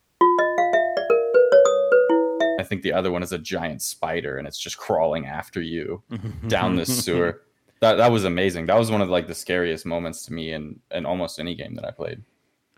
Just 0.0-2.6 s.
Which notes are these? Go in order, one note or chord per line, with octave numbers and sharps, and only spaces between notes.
F4
D#5
F5
E5
D5
A#4
B4
C#5
D#6
B4
E4
E5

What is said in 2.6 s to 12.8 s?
I think the other one is a giant spider and it's just crawling after you down this sewer. That that was amazing. That was one of like the scariest moments to me in in almost any game that I played.